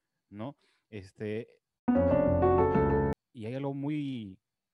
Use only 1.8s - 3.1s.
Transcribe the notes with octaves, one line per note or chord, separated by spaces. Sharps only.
B3
F2 C#4
F1 D4
F1
F3 F#4
C#3 A4
C#2 A4
A4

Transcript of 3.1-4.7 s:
y hay algo muy,